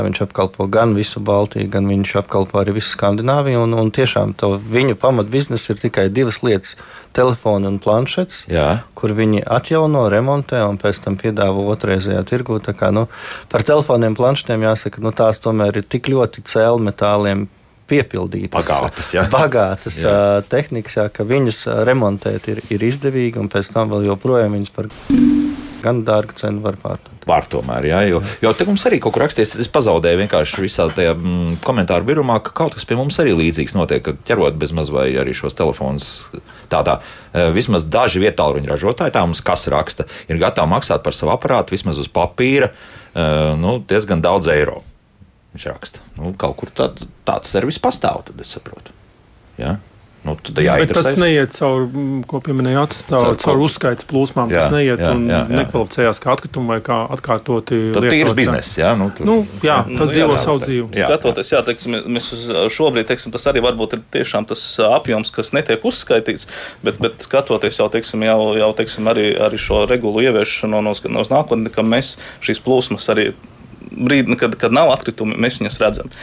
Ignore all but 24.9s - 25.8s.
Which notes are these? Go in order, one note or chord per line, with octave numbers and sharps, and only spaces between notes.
B3 C#4 D4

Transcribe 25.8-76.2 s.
gan dārgu cenu var pārdot. Var tomēr, jā, jo, jo te mums arī kaut kur rakstīts, es pazaudēju vienkārši visā tajā mm, komentāru birumā, ka kaut kas pie mums arī līdzīgs notiek, ka ķerot bez maz vai arī šos telefonus tādā. Vismaz daži vietāluņu ražotāji, tā mums kas raksta, ir gatavi maksāt par savu aparātu vismaz uz papīra nu, diezgan daudz eiro. Viņš raksta, nu, kaut kur tād, tāds servis pastāv, tad es saprotu. Ja? Nu, jā, bet tas neiet caur, mm, ko pieminēja atstāv, caur, caur uzskaits plūsmām. Jā, tas neiet jā, un jā, jā. nekvalificējās kā atkritumi vai kā atkārtoti. Tas ir bizness, jā? Nu, tur... nu, jā, tas nu, dzīvo jā, savu dzīvi. Jā, Skatoties, jā, teiksim, mēs šobrīd, teiksim, tas arī varbūt ir tiešām tas apjoms, kas netiek uzskaitīts, bet, bet skatoties jau, teiksim, jau, jau teiksim, arī, arī šo regulu ieviešanu no, no, no nākotnes, ka mēs šīs plūsmas arī brīdi, nu, kad, kad nav atkritumi, mēs viņus redzam.